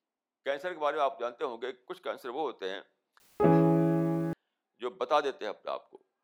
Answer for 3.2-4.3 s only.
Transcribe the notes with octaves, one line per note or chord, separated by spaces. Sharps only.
E3 C#4 G#4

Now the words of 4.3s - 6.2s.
جو بتا دیتے ہیں اپنے آپ کو